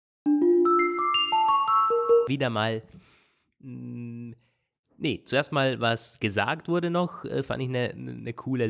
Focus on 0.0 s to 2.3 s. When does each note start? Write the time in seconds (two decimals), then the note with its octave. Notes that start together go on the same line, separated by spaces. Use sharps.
0.26 D4
0.42 F4
0.65 E6
0.79 C7
0.99 D6
1.14 F7
1.32 A5
1.48 C#6
1.68 E6
1.90 A#4
2.09 A#4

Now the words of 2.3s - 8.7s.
wieder mal. Mh, Nee, zuerst mal, was gesagt wurde noch, äh, fand ich eine, eine coole